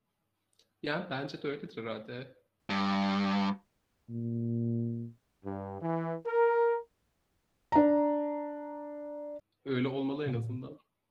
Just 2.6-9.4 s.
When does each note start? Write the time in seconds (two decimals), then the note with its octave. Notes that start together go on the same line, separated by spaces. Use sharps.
2.70 G2
4.10 A#2
5.46 G2
5.82 E3
6.26 A#4
7.72 D4 A#5